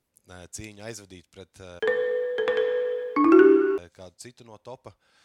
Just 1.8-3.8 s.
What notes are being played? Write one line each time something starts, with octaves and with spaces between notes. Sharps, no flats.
A4
B4
A4
B4
A4
D4
E4
F#4
G4